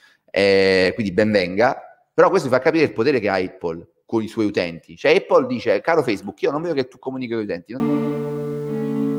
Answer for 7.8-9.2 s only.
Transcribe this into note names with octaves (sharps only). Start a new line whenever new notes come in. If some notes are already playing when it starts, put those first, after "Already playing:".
Already playing: D3 A#3 D4
A3 C#4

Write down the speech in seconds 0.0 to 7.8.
Eh, quindi ben venga. Però questo vi fa capire il potere che ha Apple con i suoi utenti. Cioè Apple dice, caro Facebook, io non vedo che tu comunichi con gli utenti, non